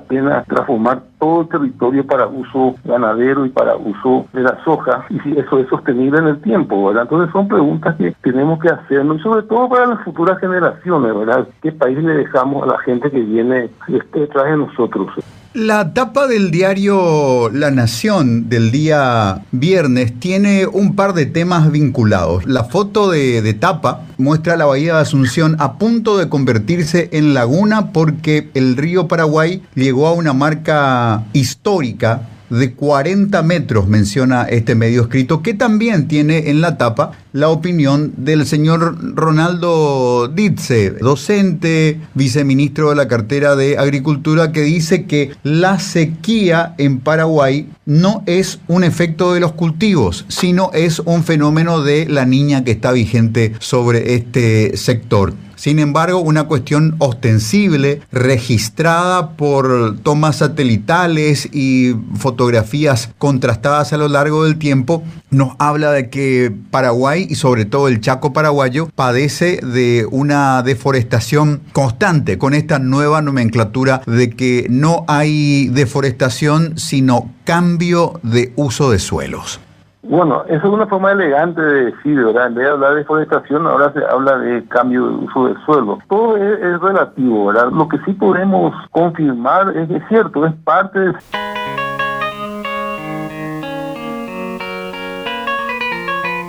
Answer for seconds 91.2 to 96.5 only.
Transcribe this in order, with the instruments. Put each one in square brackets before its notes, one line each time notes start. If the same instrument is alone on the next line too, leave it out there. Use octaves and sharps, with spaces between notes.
[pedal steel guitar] G#3 B4
B4
C#3
C#5
G#3 C#5
D#5
G#3
G#3 C#5
D#3
D#3
C#4
A#3
F#3
F#3 A#4
C#4 A#4
A#3 B4
C#5
A#3
B4
B4
F3 A#4
C#5
F3 B4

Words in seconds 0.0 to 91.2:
pena transformar todo el territorio para uso ganadero y para uso de la soja y si eso es sostenible en el tiempo, ¿verdad? Entonces son preguntas que tenemos que hacernos y sobre todo para las futuras generaciones, ¿verdad? ¿Qué país le dejamos a la gente que viene detrás de nosotros? La tapa del diario La Nación del día viernes tiene un par de temas vinculados. La foto de, tapa muestra la bahía de Asunción a punto de convertirse en laguna porque el río Paraguay llegó a una marca histórica de 40 metros, menciona este medio escrito, que también tiene en la tapa la opinión del señor Ronaldo Ditze, docente, viceministro de la cartera de Agricultura, que dice que la sequía en Paraguay no es un efecto de los cultivos, sino es un fenómeno de la niña que está vigente sobre este sector. Sin embargo, una cuestión ostensible, registrada por tomas satelitales y fotografías contrastadas a lo largo del tiempo, nos habla de que Paraguay y sobre todo el Chaco paraguayo padece de una deforestación constante con esta nueva nomenclatura de que no hay deforestación sino cambio de uso de suelos. Bueno, eso es una forma elegante de decir, ¿verdad? En vez de hablar de deforestación, ahora se habla de cambio de uso del suelo. Todo es, relativo, ¿verdad? Lo que sí podemos confirmar es que es cierto, es parte del